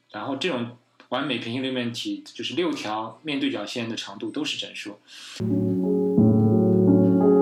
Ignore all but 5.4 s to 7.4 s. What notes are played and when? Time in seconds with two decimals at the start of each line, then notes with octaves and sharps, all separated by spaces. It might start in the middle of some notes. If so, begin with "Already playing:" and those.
Already playing: A2 F#3
5.50 C#4
5.83 G#4
6.18 A2
6.52 F#3
6.87 C#4
7.21 G#4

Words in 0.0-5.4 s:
然后这种完美平行六面体就是六条面对角线的长度都是整数。